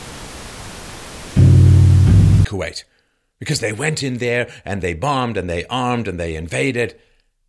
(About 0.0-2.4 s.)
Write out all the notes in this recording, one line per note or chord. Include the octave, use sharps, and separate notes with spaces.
F#1 F#2 C3
A1 D2 G2 A#2